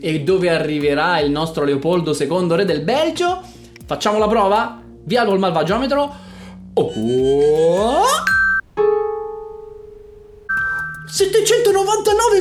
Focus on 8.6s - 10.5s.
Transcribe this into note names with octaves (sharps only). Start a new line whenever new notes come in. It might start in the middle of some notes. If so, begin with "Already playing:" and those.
G#4 A4 C#6